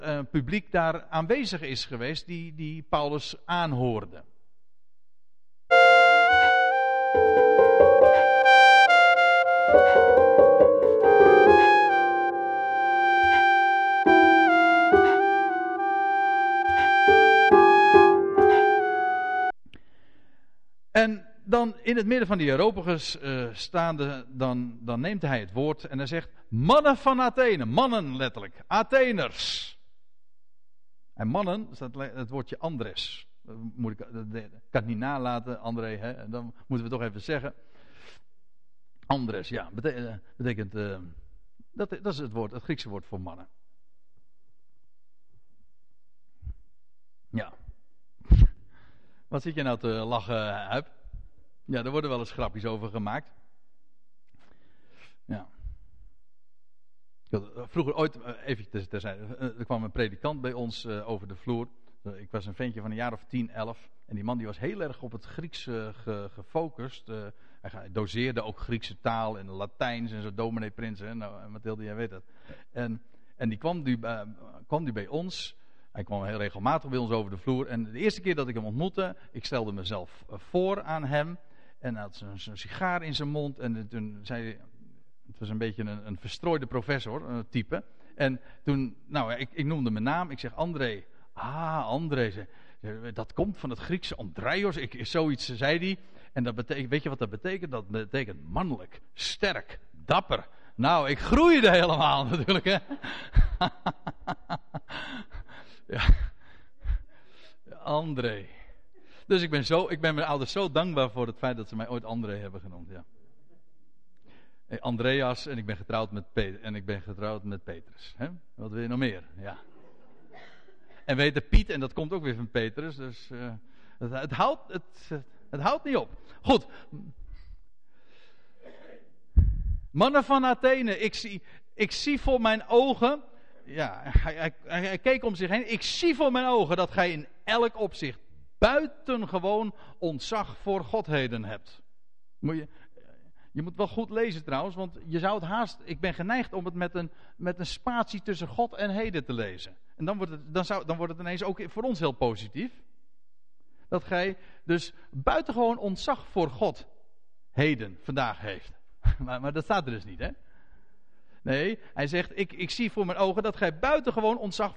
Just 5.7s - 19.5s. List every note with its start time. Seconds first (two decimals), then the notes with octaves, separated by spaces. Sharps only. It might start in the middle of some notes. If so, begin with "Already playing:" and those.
Already playing: A#4 C5 F5
6.29 F#5
6.72 G5
7.14 A4 B4
7.37 A4 B4
7.58 A#4 C5
7.80 B4 C#5
8.01 C5 D5 G5
8.44 G5
8.88 F5
9.16 F5
9.45 F5
9.68 D5
9.74 B4 C#5 F#5
9.95 A#4 C5
10.08 B4
10.17 A#4 C5 G5
10.38 B4 C#5
10.60 B4 C#5
10.82 A4 B4
11.03 G#4 A#4 G5
11.20 G4
11.26 F#4 G#4
11.47 F4 G4 G#5
11.89 G5
12.33 G5
14.06 E4 F#4 G5
14.48 F5
14.91 F4 G4 F#5
15.20 G5
15.50 F#5
15.79 G5
16.64 G5
17.08 G4 A4
17.51 F4 G4 G#5
17.94 F4 G4
18.37 F#4 G#4 G5
18.80 F#5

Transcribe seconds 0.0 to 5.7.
uh, publiek daar aanwezig is geweest die, die Paulus aanhoorde.